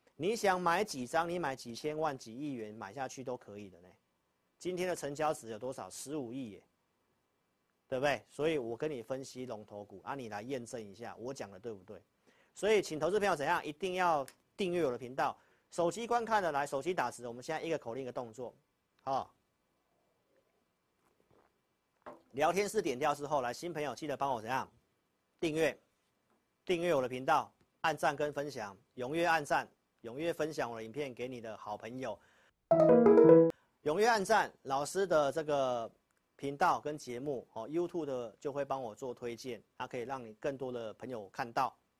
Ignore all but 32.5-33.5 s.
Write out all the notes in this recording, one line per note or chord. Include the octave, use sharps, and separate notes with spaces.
E3 E5
D#5
A#3 B4
E4 G#4
A#4
E3
B4